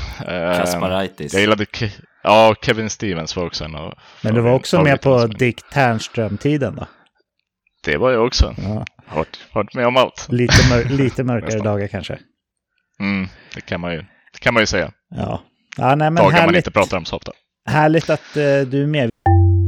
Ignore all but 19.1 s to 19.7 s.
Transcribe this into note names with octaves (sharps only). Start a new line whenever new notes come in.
F#2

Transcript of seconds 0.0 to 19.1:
Eh, Kasparaitis. jag gillade ja, Kevin Stevens var också en av Men du var också med på. Dick Ternström-tiden då? Det var jag också. Ja, varit, med om allt. lite, mör lite mörkare dagar kanske. Mm, det kan man ju, det kan man ju säga. Ja, ja nej, men Dagar man härligt. inte pratar om så ofta. Härligt att eh, du är med.